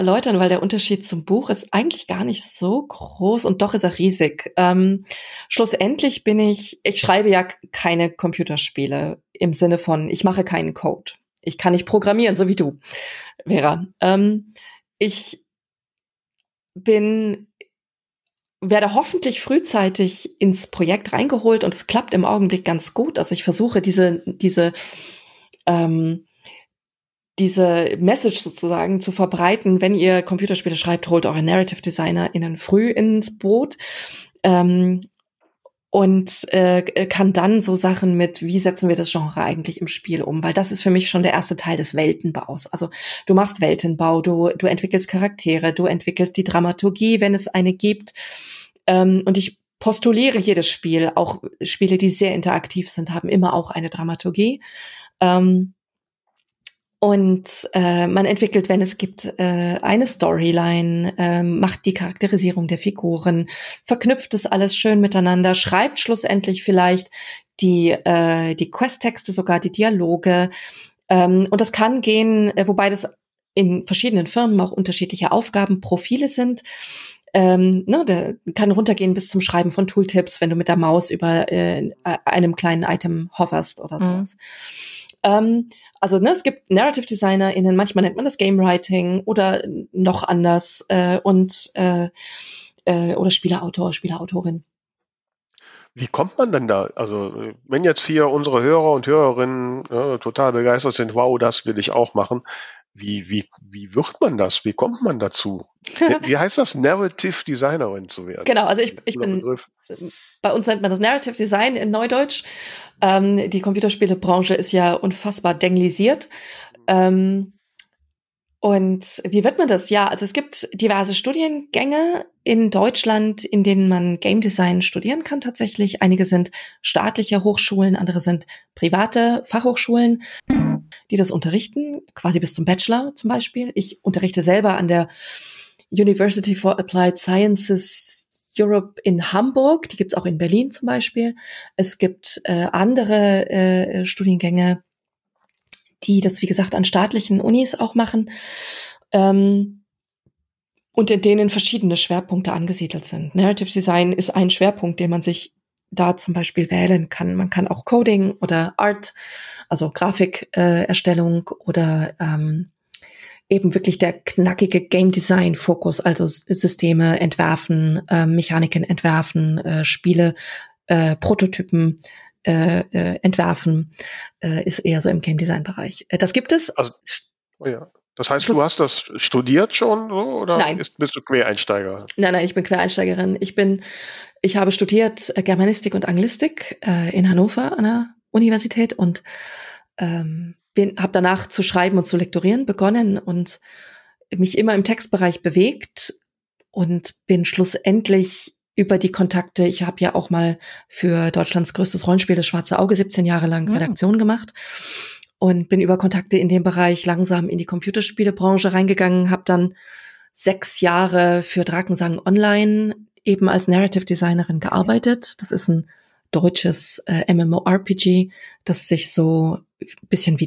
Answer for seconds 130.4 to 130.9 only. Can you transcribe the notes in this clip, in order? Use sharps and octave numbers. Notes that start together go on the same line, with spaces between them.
D#3 A3 C4 D4